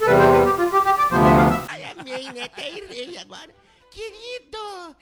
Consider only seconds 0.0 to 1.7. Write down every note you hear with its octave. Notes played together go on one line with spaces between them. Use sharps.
A4
E2 C3 G3 B4
C5
B4
G4
F4
G4
G4
D5
D2 C3 F3 B3 C5
E5
F5
E5